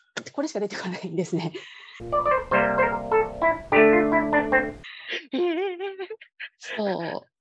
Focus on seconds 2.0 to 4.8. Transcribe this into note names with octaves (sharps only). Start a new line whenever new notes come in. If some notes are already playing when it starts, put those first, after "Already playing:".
Already playing: A#2 A#3
D5
D5
C5
C3 G3 A#3 C5
C5
A#4
A4
E4
D3 A3 G4
F4
E4
D4
C4